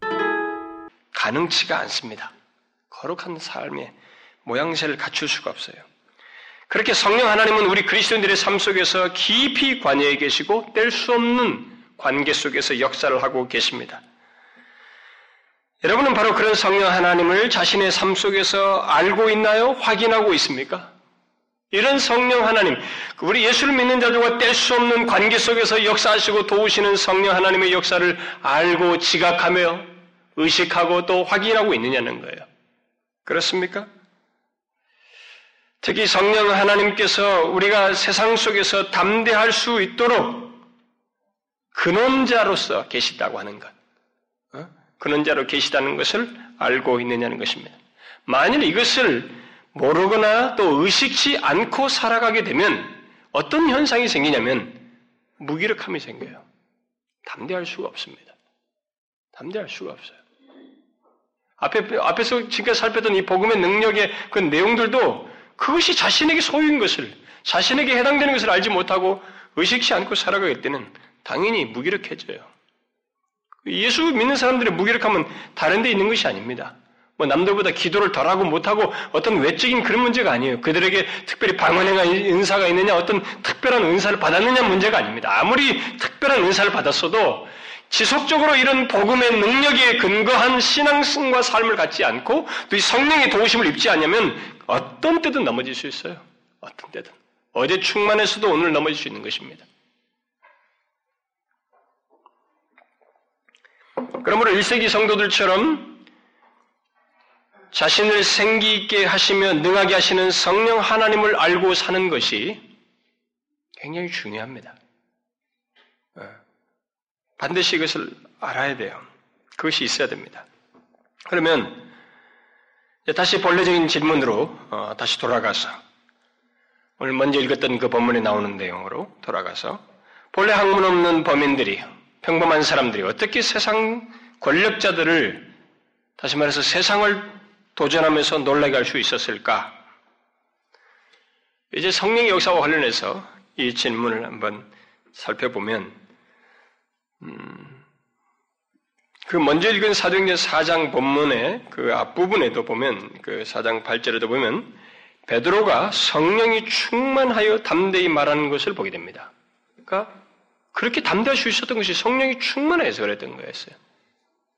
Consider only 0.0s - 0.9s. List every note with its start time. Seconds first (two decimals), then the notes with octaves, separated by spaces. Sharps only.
0.02 A4
0.11 E4
0.19 G#4